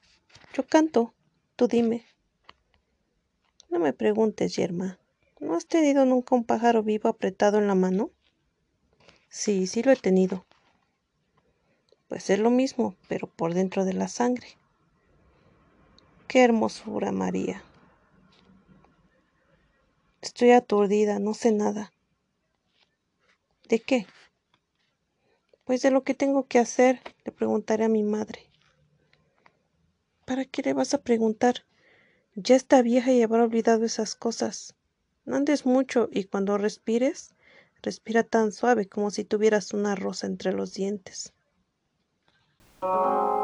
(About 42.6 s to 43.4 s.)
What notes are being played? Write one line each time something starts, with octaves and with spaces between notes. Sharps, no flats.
F#3
G#3
C4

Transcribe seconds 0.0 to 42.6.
Yo canto, tú dime. No me preguntes, Yerma. ¿No has tenido nunca un pájaro vivo apretado en la mano? Sí, sí lo he tenido. Pues es lo mismo, pero por dentro de la sangre. Qué hermosura, María. Estoy aturdida, no sé nada. ¿De qué? Pues de lo que tengo que hacer, le preguntaré a mi madre. ¿Para qué le vas a preguntar? Ya está vieja y habrá olvidado esas cosas. No andes mucho y cuando respires, respira tan suave como si tuvieras una rosa entre los dientes.